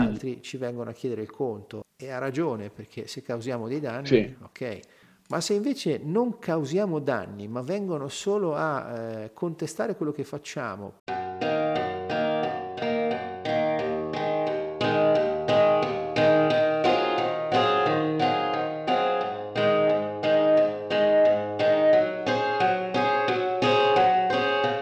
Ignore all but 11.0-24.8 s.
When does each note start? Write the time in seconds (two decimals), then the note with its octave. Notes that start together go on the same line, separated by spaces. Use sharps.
11.08 F#2
11.41 D#3 A#3
11.75 F#2
12.10 D#3 A#3
12.43 F#2
12.77 D#3 A#3
13.11 F#2
13.45 D#3 A#3
13.79 D#2
14.13 D#3 G#3
14.47 D#2
14.81 D#3 G#3
15.15 D#2
15.48 D#3 G#3
15.82 D#2
16.16 D#3 G#3
16.50 D#3
16.84 F#3 C4 F4 G#4
17.18 D#3
17.52 F#3 C4 F4 G#4
17.86 D#3
18.19 F#3 C4 F4 G#4
18.53 D#3
18.87 F#3 C4 F4 G#4
19.21 G#2
19.56 D#3 G#3 D#4
19.89 G#2
20.23 D#3 G#3 D#4
20.57 G#2
20.90 D#3 G#3 D#4
21.25 G#2
21.59 D#3 G#3 D#4
21.93 F#3
22.26 C#4 G#4 C5
22.60 F#3
22.94 C#4 G#4 C5
23.28 F#3
23.62 C#4 G#4 C5
23.96 F#3
24.30 C#4 G#4 C5
24.64 C#3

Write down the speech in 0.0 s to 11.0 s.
altri ci vengono a chiedere il conto e ha ragione perché se causiamo dei danni, Sì. ok. Ma se invece non causiamo danni, ma vengono solo a eh, contestare quello che facciamo